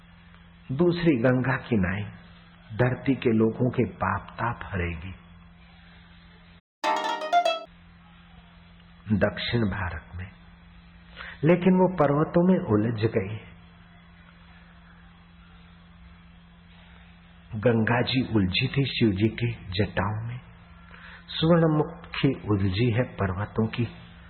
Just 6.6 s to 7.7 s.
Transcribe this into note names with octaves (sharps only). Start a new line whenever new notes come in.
D3 G3 A#3 D#4 A4
A#4
A4
A#4
D#5
F5
E5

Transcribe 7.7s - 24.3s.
दक्षिण भारत में। लेकिन वो पर्वतों में उलझ गई गंगा जी उलझी थी शिव जी की जटाओं में। स्वर्णमुखी उलझी है पर्वतों की।